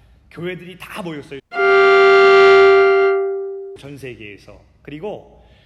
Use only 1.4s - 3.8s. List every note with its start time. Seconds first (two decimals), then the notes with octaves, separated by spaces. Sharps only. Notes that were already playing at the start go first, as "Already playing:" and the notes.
1.55 G4 F5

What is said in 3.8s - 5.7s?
전 세계에서. 그리고